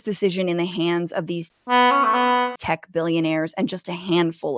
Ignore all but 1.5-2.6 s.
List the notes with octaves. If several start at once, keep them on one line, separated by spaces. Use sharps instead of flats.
B3
C#4
A3
B3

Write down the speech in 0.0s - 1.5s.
decision in the hands of these